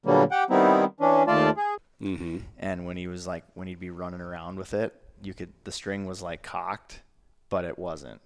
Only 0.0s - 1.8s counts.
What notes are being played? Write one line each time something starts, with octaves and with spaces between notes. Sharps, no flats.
A#2 D3 F#3 G3 A#3 B3
G4 F#5 G5
D#3 G3 B3 C4 D#4 E4
E3 C#4 D4
D#2 A3 F4 D5 A5
G#4